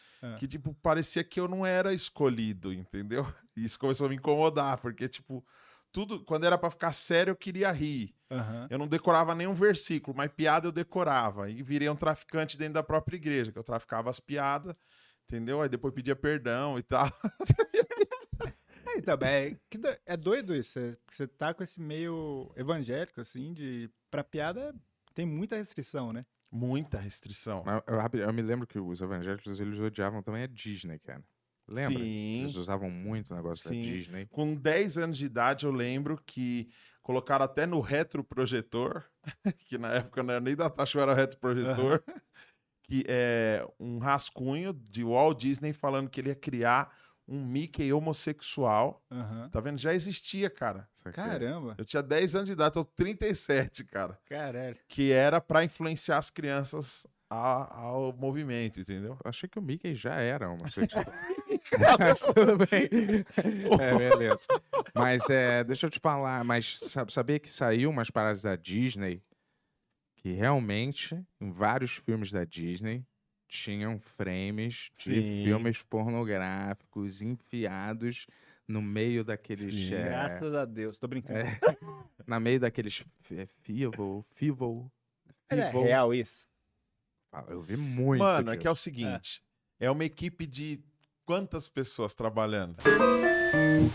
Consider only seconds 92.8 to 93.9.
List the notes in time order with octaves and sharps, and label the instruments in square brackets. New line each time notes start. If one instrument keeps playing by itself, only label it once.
[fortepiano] D3 G#3 [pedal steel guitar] E4 D6 [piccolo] G#6
[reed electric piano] A#3 B4 [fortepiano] C5 [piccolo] D#6
[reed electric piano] F4 E5 [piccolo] A6
[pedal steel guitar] D#3 [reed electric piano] D5
[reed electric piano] F2 A#2